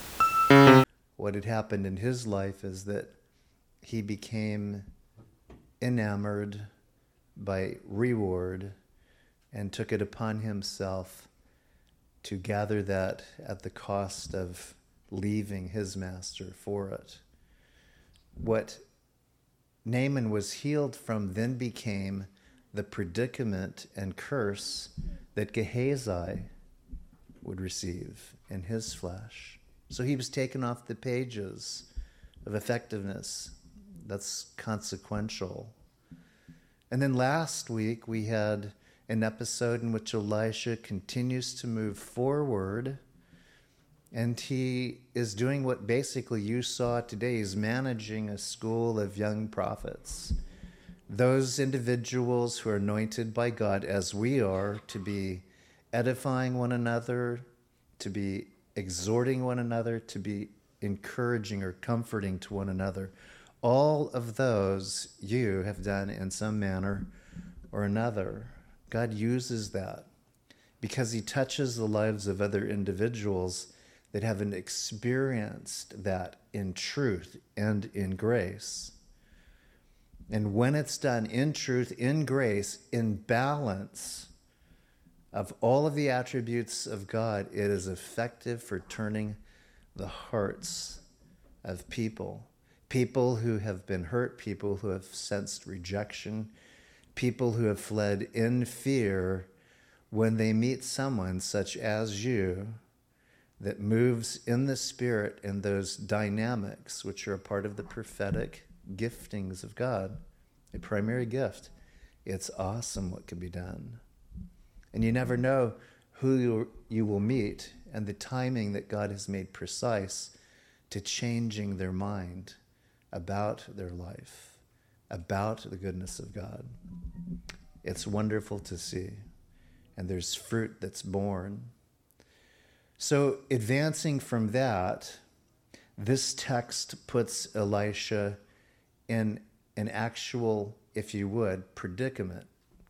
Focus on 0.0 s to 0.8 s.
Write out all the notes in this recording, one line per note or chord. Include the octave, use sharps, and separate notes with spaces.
E6
C#3
C3